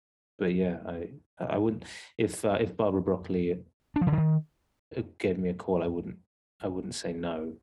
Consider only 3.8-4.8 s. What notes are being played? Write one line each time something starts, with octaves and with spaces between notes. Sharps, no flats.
D4
F3
C#3
D3
D#3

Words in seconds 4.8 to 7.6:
uh, gave me a call, I wouldn't I wouldn't say no.